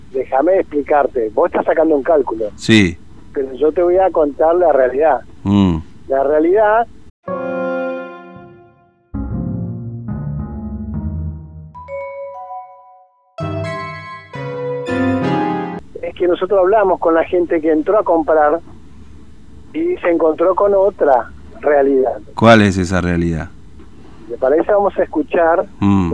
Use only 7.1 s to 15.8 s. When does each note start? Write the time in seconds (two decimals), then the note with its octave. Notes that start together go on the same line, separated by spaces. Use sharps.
7.28 F#3 C4 F4 C#5
9.14 B1 G#2 G#3 C#4
9.30 G#2 C3 F3 A#3
9.54 A#2
10.08 D2 D3 G#3
10.39 C#2 F#2 G#3 A3
10.94 E2 D#3
11.75 B5
11.88 C#5
12.01 B5
12.34 F#5
13.38 G2 D#3 E5
13.64 C6 G#6 B6 C#7
14.33 C#3 B4
14.86 G2 B3 C4 F4 A6 D#7
15.21 C#3 F3 G#3 D#4 G4 G#4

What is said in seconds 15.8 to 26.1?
es que nosotros hablamos con la gente que entró a comprar y se encontró con otra realidad. ¿Cuál es esa realidad? Me parece vamos a escuchar Mm.